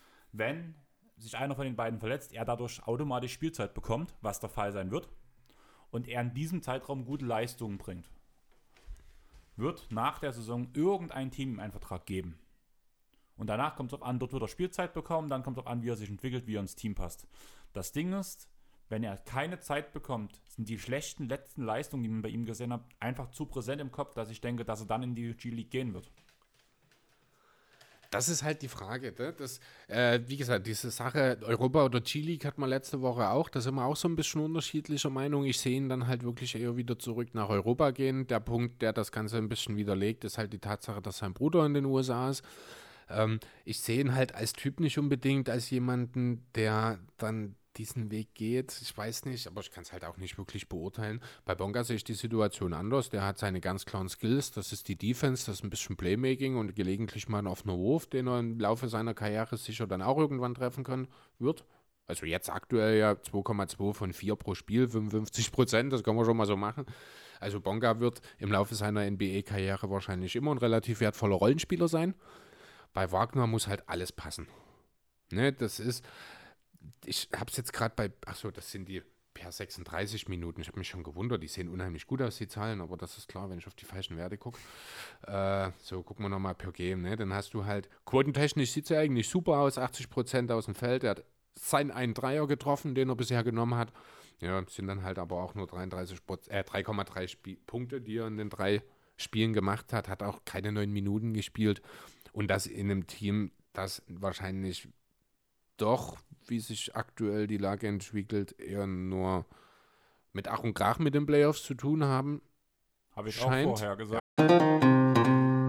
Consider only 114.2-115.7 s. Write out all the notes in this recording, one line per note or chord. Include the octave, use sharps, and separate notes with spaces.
D#3
F3
D#3
C3
A#2
C3